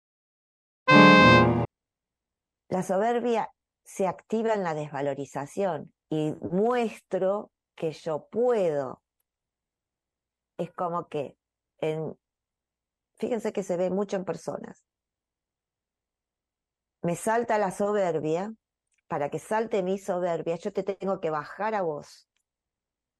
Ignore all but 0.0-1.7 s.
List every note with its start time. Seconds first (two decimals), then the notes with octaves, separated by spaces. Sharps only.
0.89 D3 F#3 G#3 C5
1.20 E2 A#2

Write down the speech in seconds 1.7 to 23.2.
La soberbia se activa en la desvalorización y muestro que yo puedo, es como que en, fíjense que se ve mucho en personas. Me salta la soberbia, para que salte mi soberbia, yo te tengo que bajar a vos.